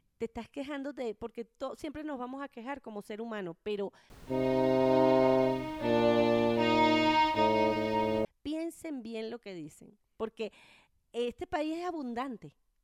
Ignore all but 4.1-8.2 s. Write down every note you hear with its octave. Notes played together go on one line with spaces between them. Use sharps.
C3 D#4
A#2 D4
D#4
A2 D#4
A2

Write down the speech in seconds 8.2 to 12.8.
piensen bien lo que dicen, porque este país es abundante,